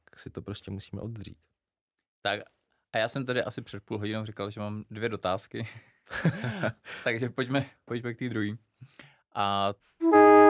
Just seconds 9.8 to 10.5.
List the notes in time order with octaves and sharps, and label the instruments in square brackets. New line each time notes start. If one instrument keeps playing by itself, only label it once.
[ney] E4
[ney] D#4 [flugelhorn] G#4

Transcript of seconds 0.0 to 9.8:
si to prostě musíme oddřít. Tak a já jsem tady asi před půl hodinou říkal, že mám dvě dotázky, takže pojďme, pojďme k té druhé. A